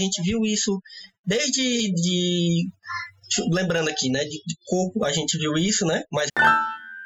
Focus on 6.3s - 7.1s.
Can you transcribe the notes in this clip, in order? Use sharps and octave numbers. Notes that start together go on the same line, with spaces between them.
A5 E6 F#6 G6 A6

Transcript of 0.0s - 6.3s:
gente viu isso desde. De, lembrando aqui, né? De, de corpo, a gente viu isso, né? Mais